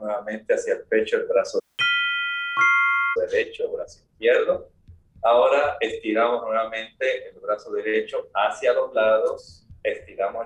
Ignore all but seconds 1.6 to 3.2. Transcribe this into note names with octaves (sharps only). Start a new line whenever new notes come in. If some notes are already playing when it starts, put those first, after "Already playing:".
F6 B6 D#7 G7
C#6 F6 C7